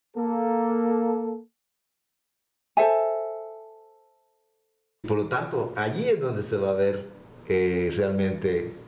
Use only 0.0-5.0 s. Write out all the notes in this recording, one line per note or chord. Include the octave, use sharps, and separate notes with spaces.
A#3 A4
A4 C5 E5 G#5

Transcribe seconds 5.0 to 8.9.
por lo tanto, allí es donde se va a ver eh, realmente